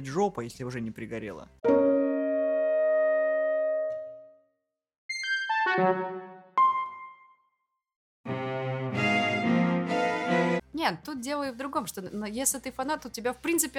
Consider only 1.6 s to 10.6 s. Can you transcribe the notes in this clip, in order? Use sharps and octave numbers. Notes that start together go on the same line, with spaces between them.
C#4 A#4 D#5
C7
G6
A5
F#4
F#3
C6
C3
G#2 B2 D#4 G#4 F5
F3 A#3 C4
D#4 A4 B4 F5
F3 B3 E4 B4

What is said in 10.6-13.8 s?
Нет, тут дело и в другом, что но если ты фанат, у тебя, в принципе,